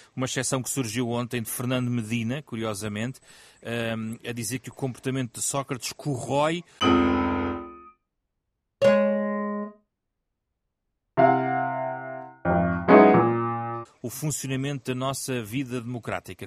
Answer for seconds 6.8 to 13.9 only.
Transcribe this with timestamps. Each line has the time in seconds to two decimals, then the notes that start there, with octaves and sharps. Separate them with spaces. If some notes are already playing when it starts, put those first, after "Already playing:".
6.81 F1 C#2 C4 D#6 D7 F#7
8.82 G#3 C#5
11.17 C3 E4 F5 F#5
12.45 G#1 F2
12.88 F#3 G#3 B3 C#4 D#4 E4
13.14 A#2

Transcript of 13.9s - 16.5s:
o funcionamento da nossa vida democrática.